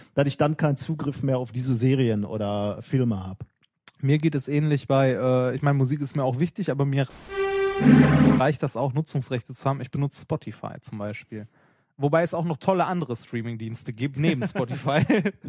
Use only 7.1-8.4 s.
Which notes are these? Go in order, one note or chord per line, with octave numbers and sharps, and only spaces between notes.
G4
E2 D3 G#3 A3 B3 C4